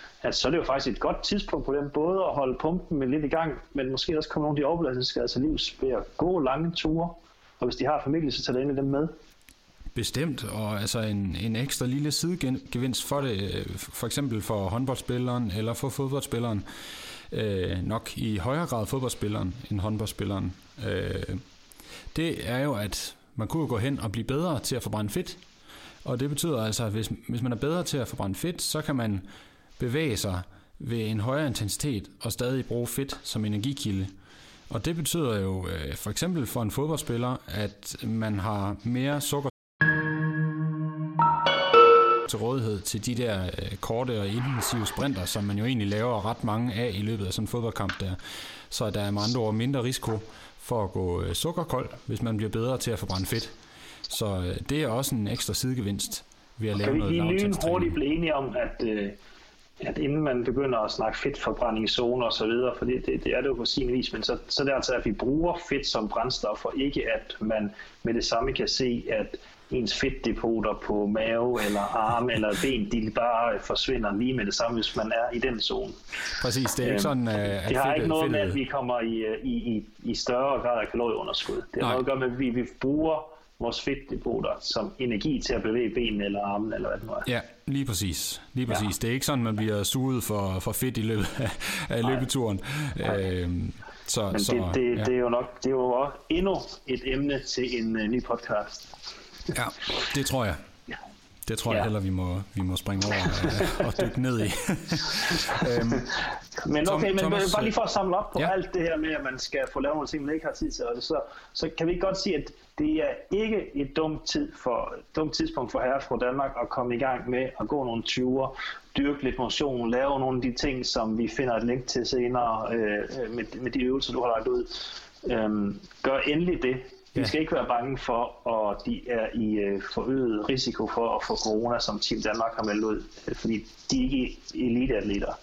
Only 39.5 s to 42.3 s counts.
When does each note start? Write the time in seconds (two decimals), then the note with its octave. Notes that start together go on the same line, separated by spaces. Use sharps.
39.81 D#3 G#6
41.19 A#5 E6
41.46 C#5 C#6 F#6
41.73 F4 A#4 E6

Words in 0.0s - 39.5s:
Altså, så er det jo faktisk et godt tidspunkt på den, både at holde pumpen med lidt i gang, men måske også komme nogle af de overbelastningsskader til livs ved at gå lange ture, og hvis de har familie, så tager det endelig i dem med. Bestemt, og altså en, en ekstra lille sidegevinst for det, øh, for eksempel for håndboldspilleren eller for fodboldspilleren, øh, nok i højere grad fodboldspilleren end håndboldspilleren, øh, det er jo, at man kunne gå hen og blive bedre til at forbrænde fedt, Og det betyder altså, at hvis, hvis man er bedre til at forbrænde fedt, så kan man bevæge sig ved en højere intensitet og stadig bruge fedt som energikilde. Og det betyder jo øh, for eksempel for en fodboldspiller, at man har mere sukker